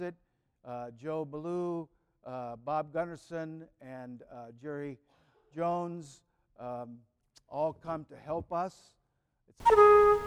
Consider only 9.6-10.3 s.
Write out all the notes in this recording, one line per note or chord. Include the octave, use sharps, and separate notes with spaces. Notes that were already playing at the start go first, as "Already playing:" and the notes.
A#5
A4
G#4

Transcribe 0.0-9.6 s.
it. Uh, Joe Ballou, uh, Bob Gunnarsson, and Jerry Jones um, all come to help us. It's